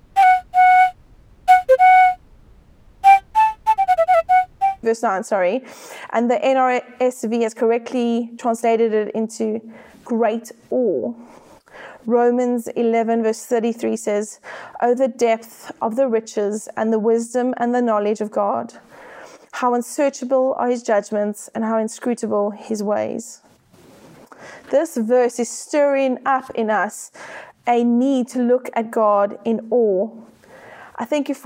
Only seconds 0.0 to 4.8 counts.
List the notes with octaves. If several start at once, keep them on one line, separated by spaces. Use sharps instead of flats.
G5
F#5
F#5
F#5
C5
F#5
G5
A5
A5
G5
F#5
E5
F#5
E5
F#5
G5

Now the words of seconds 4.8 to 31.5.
verse 9, sorry. And the NRSV has correctly translated it into great awe. Romans 11, verse 33 says, Oh, the depth of the riches and the wisdom and the knowledge of God how unsearchable are his judgments and how inscrutable his ways. This verse is stirring up in us a need to look at God in awe. I think if